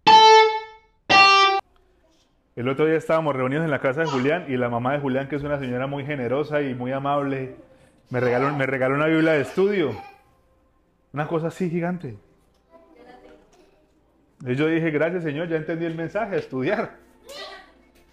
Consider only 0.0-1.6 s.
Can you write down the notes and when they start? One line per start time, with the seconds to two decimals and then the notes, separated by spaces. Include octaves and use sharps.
0.07 A4
1.11 G4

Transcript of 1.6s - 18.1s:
El otro día estábamos reunidos en la casa de Julián y la mamá de Julián, que es una señora muy generosa y muy amable, me regaló, me regaló una Biblia de estudio. Una cosa así gigante. Yo dije, gracias Señor, ya entendí el mensaje, estudiar.